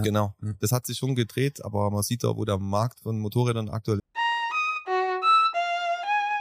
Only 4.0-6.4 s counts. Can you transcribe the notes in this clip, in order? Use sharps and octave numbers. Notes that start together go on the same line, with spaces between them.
A#5
D#6
F#4
E6
F5
G#5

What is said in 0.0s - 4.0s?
Genau. Ja. Das hat sich schon gedreht, aber man sieht da, wo der Markt von Motorrädern aktuell